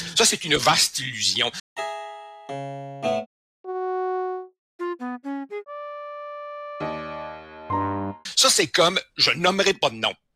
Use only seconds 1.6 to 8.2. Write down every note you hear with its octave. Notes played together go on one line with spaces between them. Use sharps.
G#4 E5 A#5
C#3
A2 A3 B3 E4
F#4
F4
B3
C#4
G#4
D5
D#2 D#5
G2 A#5 C6